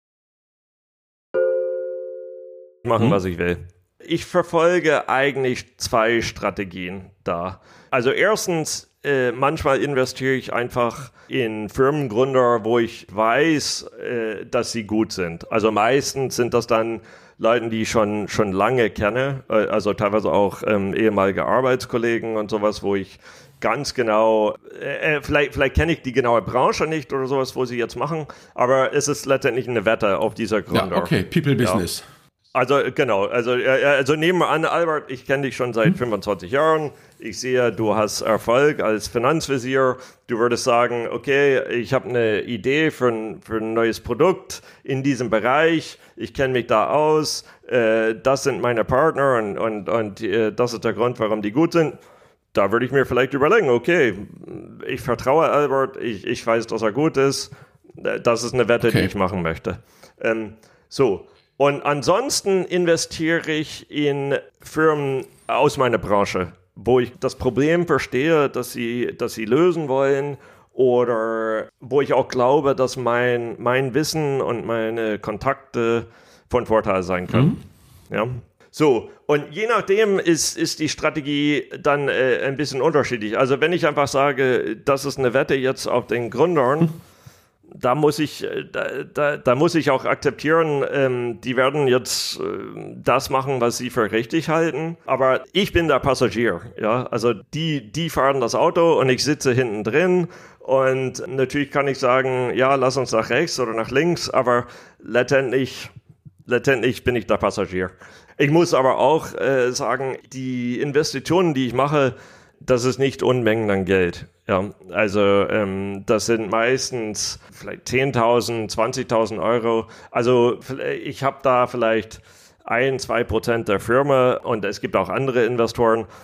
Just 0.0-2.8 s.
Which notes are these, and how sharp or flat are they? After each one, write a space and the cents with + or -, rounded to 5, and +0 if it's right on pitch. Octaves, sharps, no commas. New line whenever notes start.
F#4 +0 A4 +0 C5 +0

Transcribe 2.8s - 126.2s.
machen, mhm. was ich will. Ich verfolge eigentlich zwei Strategien da. Also erstens, äh, manchmal investiere ich einfach in Firmengründer, wo ich weiß, äh, dass sie gut sind. Also meistens sind das dann Leuten, die ich schon, schon lange kenne, äh, also teilweise auch ähm, ehemalige Arbeitskollegen und sowas, wo ich ganz genau, äh, äh, vielleicht, vielleicht kenne ich die genaue Branche nicht oder sowas, wo sie jetzt machen, aber es ist letztendlich eine Wette auf dieser Gründer. Ja, okay, People Business. Ja. Also genau, also, also nehmen wir an, Albert, ich kenne dich schon seit hm. 25 Jahren. Ich sehe, du hast Erfolg als Finanzvisier. Du würdest sagen, okay, ich habe eine Idee für ein, für ein neues Produkt in diesem Bereich. Ich kenne mich da aus. Äh, das sind meine Partner und, und, und äh, das ist der Grund, warum die gut sind. Da würde ich mir vielleicht überlegen, okay, ich vertraue Albert, ich, ich weiß, dass er gut ist. Das ist eine Wette, okay. die ich machen möchte. Ähm, so, und ansonsten investiere ich in Firmen aus meiner Branche, wo ich das Problem verstehe, dass sie, dass sie lösen wollen oder wo ich auch glaube, dass mein, mein Wissen und meine Kontakte von Vorteil sein können. Mhm. Ja. So, und je nachdem ist, ist die Strategie dann äh, ein bisschen unterschiedlich. Also wenn ich einfach sage, das ist eine Wette jetzt auf den Gründern, mhm da muss ich, äh, da, da, da muss ich auch akzeptieren, ähm, die werden jetzt äh, das machen, was sie für richtig halten. Aber ich bin der Passagier, ja. Also die, die fahren das Auto und ich sitze hinten drin. Und natürlich kann ich sagen, ja, lass uns nach rechts oder nach links, aber letztendlich, letztendlich bin ich der Passagier. Ich muss aber auch äh, sagen, die Investitionen, die ich mache, das ist nicht Unmengen an Geld. Ja, also ähm, das sind meistens vielleicht 10.000, 20.000 Euro. Also ich habe da vielleicht ein, zwei Prozent der Firma und es gibt auch andere Investoren.